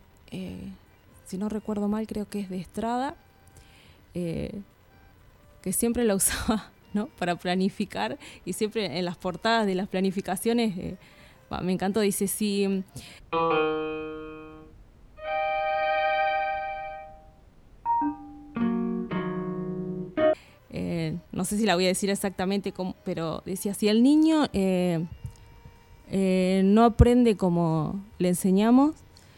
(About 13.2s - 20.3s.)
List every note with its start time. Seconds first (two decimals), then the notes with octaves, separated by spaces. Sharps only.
13.33 E3
13.51 D#3
15.20 D#5 G5
17.86 A#5
18.01 D4
18.56 F#3 A#3
19.11 D#3 F3 F#3
20.17 D#4 F#4 D#5 F5